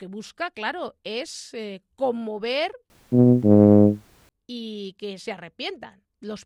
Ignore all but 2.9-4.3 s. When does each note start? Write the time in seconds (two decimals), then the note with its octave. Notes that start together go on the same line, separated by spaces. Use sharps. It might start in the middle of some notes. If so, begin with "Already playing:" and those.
3.12 B2
3.44 G#2